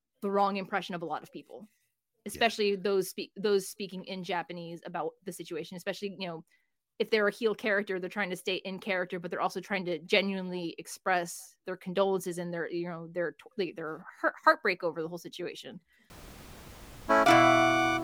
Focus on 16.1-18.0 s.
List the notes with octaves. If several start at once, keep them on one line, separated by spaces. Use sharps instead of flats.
A3 C#4 E4
B2 E4 F5 F#5 D6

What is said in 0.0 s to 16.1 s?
the wrong impression of a lot of people, especially those speak those speaking in Japanese about the situation, especially you know if they're a heel character, they're trying to stay in character, but they're also trying to genuinely express their condolences and their you know their their heart- heartbreak over the whole situation.